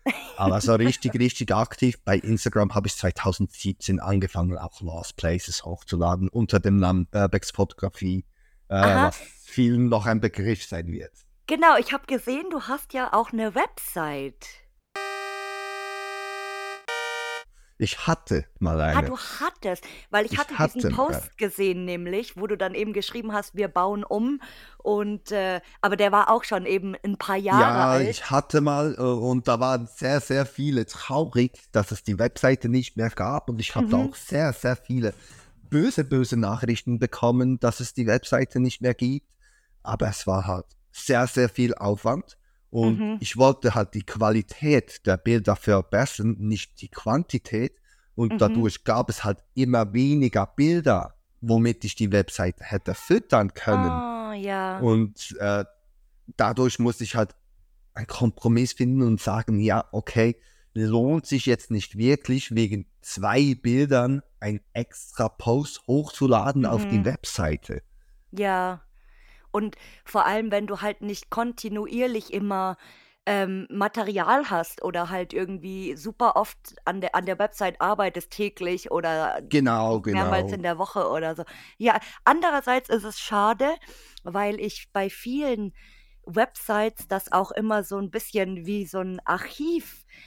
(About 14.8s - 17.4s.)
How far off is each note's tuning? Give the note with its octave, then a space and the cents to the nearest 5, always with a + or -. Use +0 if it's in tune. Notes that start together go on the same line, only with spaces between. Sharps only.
G4 +10 D#5 +0
A#4 +20 D5 +40 G5 -40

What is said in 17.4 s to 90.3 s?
Ich hatte mal Ah, eine. du hattest, weil ich Ich hatte hatte diesen mal. Post gesehen nämlich, wo du dann eben geschrieben hast: „Wir bauen um“ und, äh aber der war auch schon eben 'n paar Jahre Ja, alt. ich hatte mal äh, und da waren sehr, sehr viele traurig, dass es die Webseite nicht mehr gab und ich habe da Mhm. auch sehr, sehr viele böse, böse Nachrichten bekommen, dass es die Webseite nicht mehr gibt. Aber es war halt sehr, sehr viel Aufwand und Mhm. ich wollte halt die Qualität der Bilder verbessern, nicht die Quantität. Und Mhm. dadurch gab es halt immer weniger Bilder, womit ich die Webseite hätte füttern können. Ah, ja. Und äh, dadurch muss ich halt einen Kompromiss finden und sagen, ja, okay, lohnt sich jetzt nicht wirklich wegen zwei Bildern ein extra Post hochzuladen auf die Mhm. Webseite. Ja. Und vor allem, wenn du halt nicht kontinuierlich immer, ähm, Material hast oder halt irgendwie super oft an der an der Website arbeitest täglich oder Genau, mehrmals genau. in der Woche oder so. Ja, andererseits ist es schade, weil ich bei vielen Websites das auch immer so 'n bisschen wie so 'n Archiv